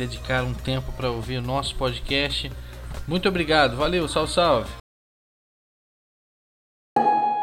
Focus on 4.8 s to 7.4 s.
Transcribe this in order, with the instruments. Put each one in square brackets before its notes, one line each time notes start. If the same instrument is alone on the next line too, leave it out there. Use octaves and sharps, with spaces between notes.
[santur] G#5